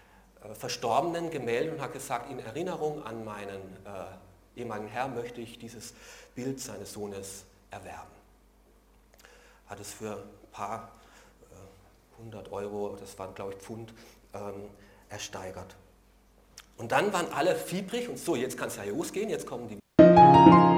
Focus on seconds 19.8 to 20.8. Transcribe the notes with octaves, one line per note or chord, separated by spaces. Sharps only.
F3 D#5
G#5
C#3
A#5
F3
C6